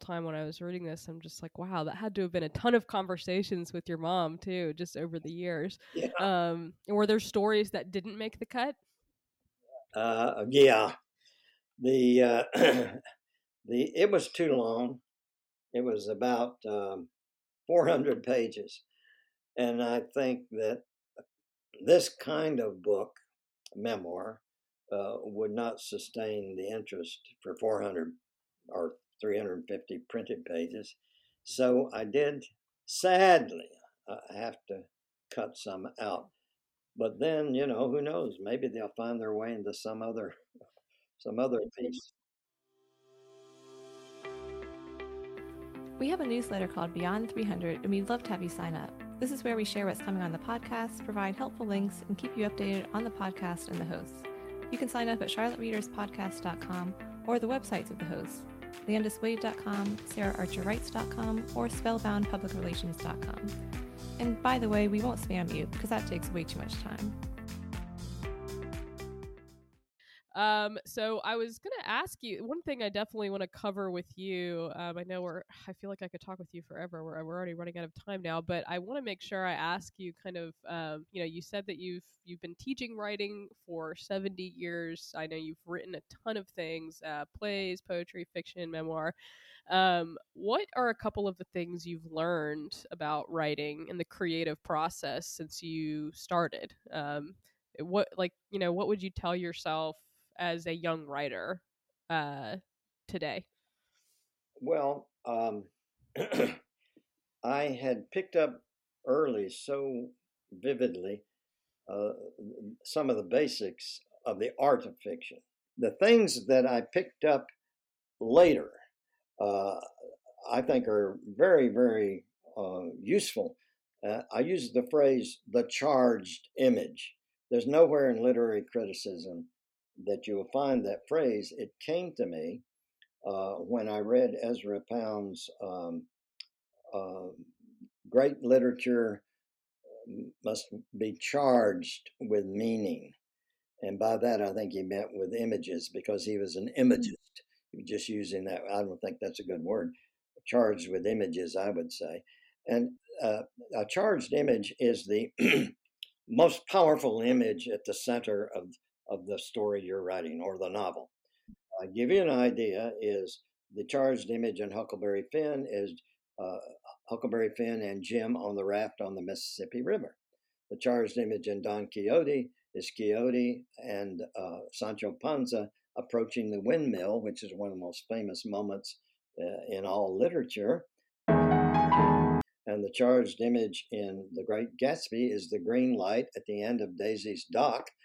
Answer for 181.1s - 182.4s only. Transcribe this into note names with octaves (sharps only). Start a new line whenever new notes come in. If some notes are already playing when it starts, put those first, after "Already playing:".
E2 D#3 G#3 E5
F#5
G#5
B5
E2 D#3 G#3 A5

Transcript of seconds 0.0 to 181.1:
time when I was reading this. I'm just like, wow, that had to have been a ton of conversations with your mom too, just over the years. Yeah. Um, were there stories that didn't make the cut? Uh, yeah, the uh, the it was too long. It was about um, 400 pages, and I think that this kind of book, memoir, uh, would not sustain the interest for 400 or 350 printed pages. So I did, sadly, I have to cut some out. But then, you know, who knows? Maybe they'll find their way into some other, some other piece. We have a newsletter called Beyond 300, and we'd love to have you sign up. This is where we share what's coming on the podcast, provide helpful links, and keep you updated on the podcast and the hosts. You can sign up at charlottereaderspodcast.com or the websites of the hosts, landiswade.com, saraharcherwrites.com, or spellboundpublicrelations.com. And by the way, we won't spam you because that takes way too much time. Um, so I was gonna ask you one thing. I definitely want to cover with you. Um, I know we're. I feel like I could talk with you forever. We're, we're already running out of time now, but I want to make sure I ask you. Kind of. Um, you know, you said that you've you've been teaching writing for seventy years. I know you've written a ton of things: uh, plays, poetry, fiction, memoir. Um, what are a couple of the things you've learned about writing and the creative process since you started? Um, what like you know what would you tell yourself as a young writer uh, today? Well, um, I had picked up early so vividly uh, some of the basics of the art of fiction. The things that I picked up later, uh, I think, are very, very uh, useful. Uh, I use the phrase the charged image. There's nowhere in literary criticism that you will find that phrase. It came to me uh, when I read Ezra Pound's um, uh, great literature um, must be charged with meaning. And by that, I think he meant with images because he was an imagist. He was just using that. I don't think that's a good word. Charged with images, I would say. And uh, a charged image is the most powerful image at the center of of the story you're writing or the novel. I give you an idea is the charged image in Huckleberry Finn is uh, Huckleberry Finn and Jim on the raft on the Mississippi River. The charged image in Don Quixote is Quixote and uh, Sancho Panza approaching the windmill, which is one of the most famous moments uh, in all literature.